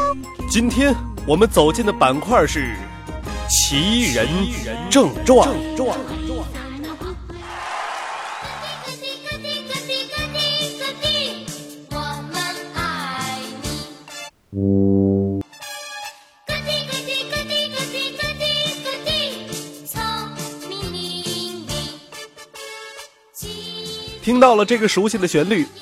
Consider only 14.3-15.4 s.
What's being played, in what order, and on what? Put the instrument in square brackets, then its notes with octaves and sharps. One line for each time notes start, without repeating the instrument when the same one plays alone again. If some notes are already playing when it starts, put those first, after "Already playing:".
[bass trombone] G2